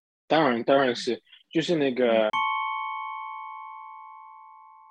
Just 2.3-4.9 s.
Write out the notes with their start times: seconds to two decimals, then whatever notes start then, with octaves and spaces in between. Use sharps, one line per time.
2.33 A5 C6 C#6 C#7 G7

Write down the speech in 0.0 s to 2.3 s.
当然当然是，就是那个。